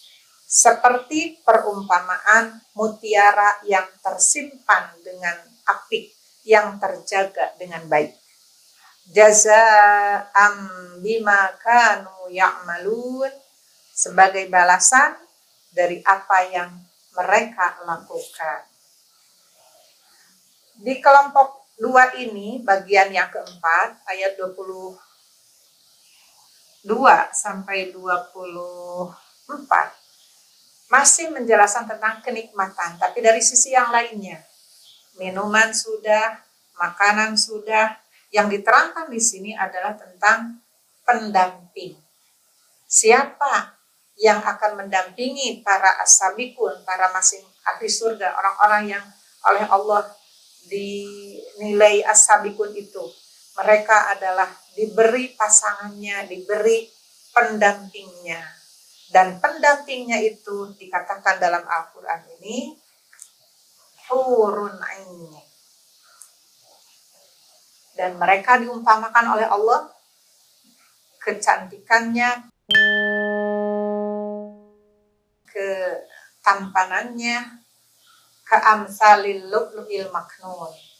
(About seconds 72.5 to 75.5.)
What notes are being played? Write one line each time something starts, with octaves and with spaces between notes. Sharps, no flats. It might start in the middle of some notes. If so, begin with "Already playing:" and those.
G#3 A6 G7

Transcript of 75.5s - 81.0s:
ketampanannya, keamsalil maknun.